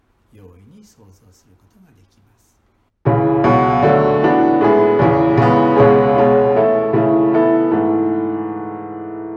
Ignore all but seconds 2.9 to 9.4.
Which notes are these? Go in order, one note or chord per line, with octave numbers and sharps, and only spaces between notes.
C#2 C#3 E3
C#2 B2 F#3
D3 F#3 A3
E3 B3 D4 F#4
A2 G#3 B3 E4 G#4
E2 C#3 E3
C#3 E3 G#3 B3
C#2 B2 G#3 C#4 G#4
B2 G#3 C#4
E3 A3 E4 A4
C#3 E3 A3 E4
E3 B3 E4 A4
G#2 E3 A3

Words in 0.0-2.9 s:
容易に想像することができます